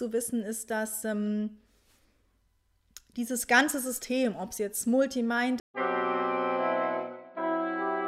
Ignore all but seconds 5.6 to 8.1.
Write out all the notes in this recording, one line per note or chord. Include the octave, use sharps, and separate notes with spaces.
B2 F#3 C4 G4
G4
E4
F#3 C4 E4
G4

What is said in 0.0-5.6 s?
zu wissen, ist, dass ähm, dieses ganze System, ob es jetzt Multimind